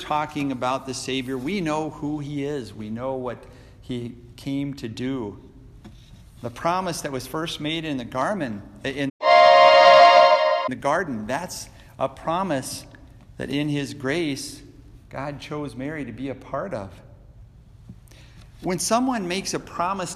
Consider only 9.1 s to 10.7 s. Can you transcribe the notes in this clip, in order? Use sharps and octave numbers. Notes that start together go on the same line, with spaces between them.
C#5 D#5 F5 A#5 C6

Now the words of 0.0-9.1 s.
talking about the Savior, we know who he is, we know what he came to do. The promise that was first made in the garden, in